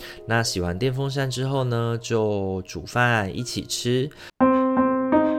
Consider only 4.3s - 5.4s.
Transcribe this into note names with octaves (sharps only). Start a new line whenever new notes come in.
C4
C4
D#4